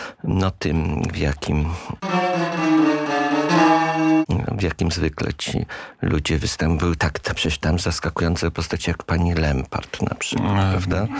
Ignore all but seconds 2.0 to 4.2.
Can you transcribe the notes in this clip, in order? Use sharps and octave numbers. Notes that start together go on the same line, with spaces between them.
F#3
F3
E3
E3
D#3
C#3
D3
C#3
D3
E3
D#3